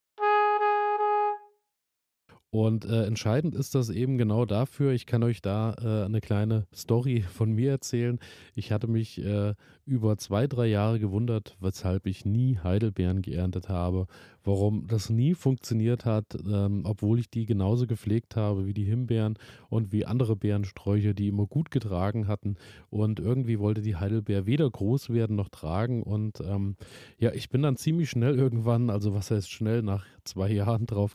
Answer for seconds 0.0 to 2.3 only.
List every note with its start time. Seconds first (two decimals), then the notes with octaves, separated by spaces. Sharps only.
0.21 G#4
0.59 G#4
0.99 G#4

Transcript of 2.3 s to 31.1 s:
Und äh, entscheidend ist das eben genau dafür. Ich kann euch da äh, eine kleine Story von mir erzählen. Ich hatte mich äh, über zwei, drei Jahre gewundert, weshalb ich nie Heidelbeeren geerntet habe, warum das nie funktioniert hat, ähm, obwohl ich die genauso gepflegt habe wie die Himbeeren und wie andere Beerensträucher, die immer gut getragen hatten. Und irgendwie wollte die Heidelbeer weder groß werden noch tragen. Und ähm, ja, ich bin dann ziemlich schnell irgendwann, also was heißt schnell, nach zwei Jahren drauf